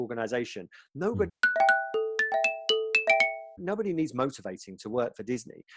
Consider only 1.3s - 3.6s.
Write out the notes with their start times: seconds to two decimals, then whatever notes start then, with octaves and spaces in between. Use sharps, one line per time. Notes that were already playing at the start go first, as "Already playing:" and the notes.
1.43 F#6
1.56 E5 G5
1.69 F#6
1.94 A4
2.19 A6
2.32 E5 G5
2.44 E7
2.69 A4 F#7
2.95 E7
3.07 E5 G5 D7
3.20 C#7